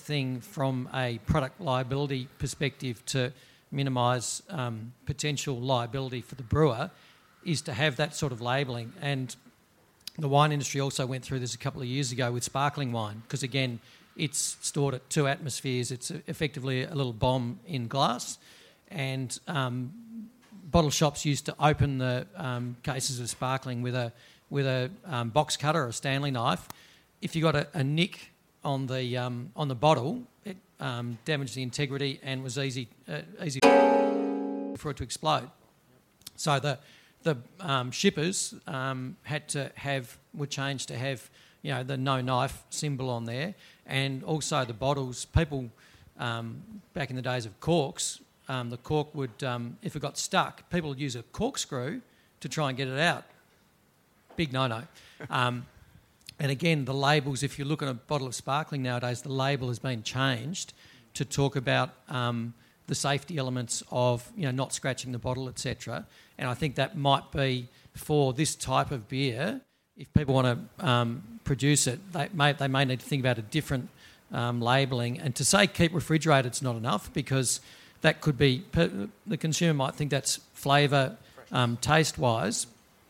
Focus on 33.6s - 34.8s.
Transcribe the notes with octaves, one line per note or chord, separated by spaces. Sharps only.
G#3 A#3 B3 C#4 G4 A4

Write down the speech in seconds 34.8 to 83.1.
for it to explode. So the the um, shippers had to have were changed to have you know the no knife symbol on there, and also the bottles. People um, back in the days of corks, um, the cork would um, if it got stuck, people would use a corkscrew to try and get it out. Big no no. Um, and again, the labels. If you look at a bottle of sparkling nowadays, the label has been changed to talk about um, the safety elements of you know not scratching the bottle, etc. And I think that might be for this type of beer. If people want to um, produce it, they may they may need to think about a different um, labelling. And to say keep refrigerated is not enough because that could be the consumer might think that's flavour, um, taste wise.